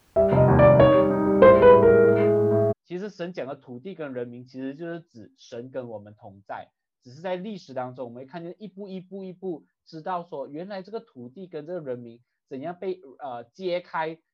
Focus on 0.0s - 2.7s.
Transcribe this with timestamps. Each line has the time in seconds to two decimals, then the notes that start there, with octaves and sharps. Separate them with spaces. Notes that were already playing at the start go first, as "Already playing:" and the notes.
0.16 G3 E5
0.32 F1
0.37 D#5
0.48 D#2
0.59 D5
0.63 D#2
0.79 D#4 C#5
0.94 G3
1.10 D#4
1.26 G3
1.41 A2 C5
1.57 G#3
1.62 B4
1.73 A2
1.83 A#4
1.88 G#3
2.04 A2
2.20 G#3
2.36 A2
2.51 A2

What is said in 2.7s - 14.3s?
其实神讲的土地跟人民其实就是指神跟我们同在，只是在历史当中我们看见一步一步一步知道说原来这个土地跟这个人民怎样被呃揭开。